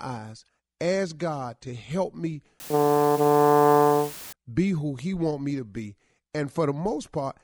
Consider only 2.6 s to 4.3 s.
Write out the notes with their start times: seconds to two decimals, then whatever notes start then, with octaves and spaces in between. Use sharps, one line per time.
2.70 D3
3.18 D3